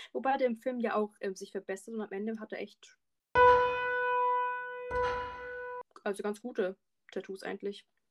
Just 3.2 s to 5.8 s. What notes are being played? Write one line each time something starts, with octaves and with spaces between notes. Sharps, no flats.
B4
B4